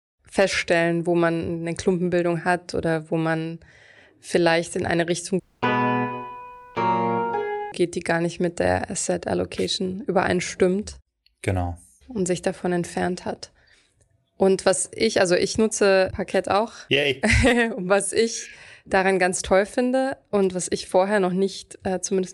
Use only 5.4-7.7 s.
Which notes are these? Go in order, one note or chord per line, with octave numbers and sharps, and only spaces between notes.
B2 G#3 B3 B4
A#2 F#3 A#3 A#4
G#4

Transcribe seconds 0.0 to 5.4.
feststellen, wo man eine Klumpenbildung hat oder wo man vielleicht in eine Richtung